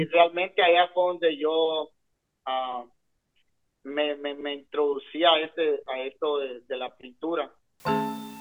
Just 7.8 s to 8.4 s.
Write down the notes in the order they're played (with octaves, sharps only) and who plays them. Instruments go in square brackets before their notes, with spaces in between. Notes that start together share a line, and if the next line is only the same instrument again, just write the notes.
[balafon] D#3 A3 C#4 G#4 [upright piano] A5